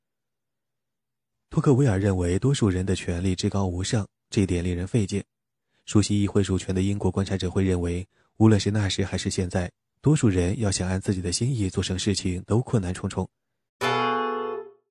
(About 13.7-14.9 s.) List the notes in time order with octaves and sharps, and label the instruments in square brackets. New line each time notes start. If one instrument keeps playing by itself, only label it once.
[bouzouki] B2 G#4 A4 F5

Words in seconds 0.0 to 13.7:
托克维尔认为多数人的权利至高无上，这一点令人费解。熟悉议会主权的英国观察者会认为，无论是那时还是现在，多数人要想按自己的心意做成事情都困难重重。